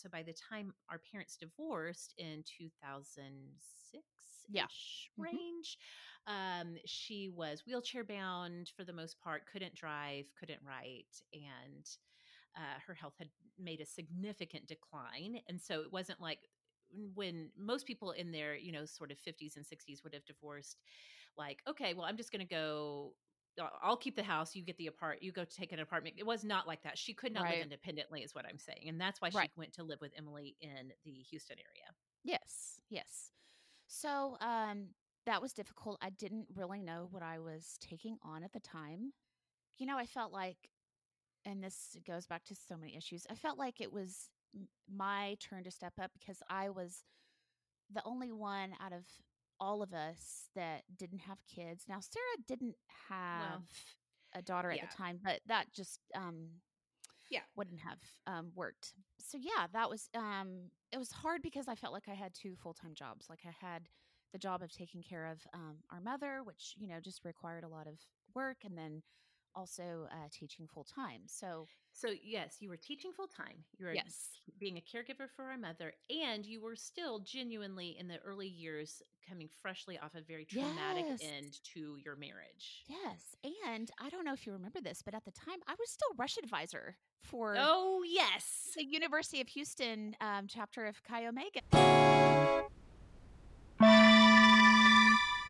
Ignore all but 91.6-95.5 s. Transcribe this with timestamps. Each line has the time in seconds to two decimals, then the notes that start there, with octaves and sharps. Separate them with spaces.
91.73 A#2 D3 C4 C#4 E4 F#4 G#4 C#5
93.80 A3 E5 B5 D6 A6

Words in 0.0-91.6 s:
So by the time our parents divorced in 2006 yeah. Mm-hmm. range, mm-hmm. um, she was wheelchair bound for the most part, couldn't drive, couldn't write, and uh, her health had made a significant decline. And so it wasn't like when most people in their you know sort of 50s and 60s would have divorced like okay well i'm just going to go I'll keep the house. You get the apart. You go take an apartment. It was not like that. She could not right. live independently, is what I'm saying, and that's why she right. went to live with Emily in the Houston area. Yes, yes. So um, that was difficult. I didn't really know what I was taking on at the time. You know, I felt like, and this goes back to so many issues. I felt like it was my turn to step up because I was the only one out of all of us that didn't have kids. Now Sarah didn't have a daughter at yeah. the time, but that just um yeah wouldn't have um worked. So yeah, that was um it was hard because I felt like I had two full-time jobs. Like I had the job of taking care of um our mother, which, you know, just required a lot of work and then also uh, teaching full time. So, so yes, you were teaching full time. You were yes. being a caregiver for our mother, and you were still genuinely in the early years coming freshly off a very traumatic yes. end to your marriage. Yes, and I don't know if you remember this, but at the time I was still rush advisor for oh yes the University of Houston um, chapter of Chi Omega.